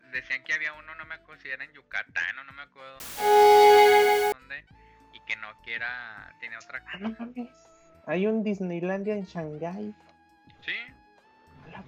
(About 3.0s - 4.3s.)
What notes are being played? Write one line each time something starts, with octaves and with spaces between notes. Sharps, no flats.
G#4 F#5